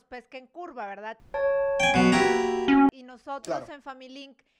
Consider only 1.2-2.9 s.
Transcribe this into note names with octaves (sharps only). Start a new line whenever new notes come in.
C#5 A5
G5 G#5
B2 F#3 B4
A#3 E4 F#4 G4 A#5
C#4